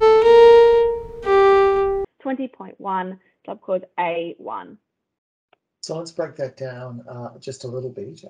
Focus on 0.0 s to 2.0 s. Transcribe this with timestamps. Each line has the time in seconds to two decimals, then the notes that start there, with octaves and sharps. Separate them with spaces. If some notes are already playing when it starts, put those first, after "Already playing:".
Already playing: A4
0.23 A#4
1.25 G4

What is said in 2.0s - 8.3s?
20.1, subclause A1. So let's break that down uh, just a little bit.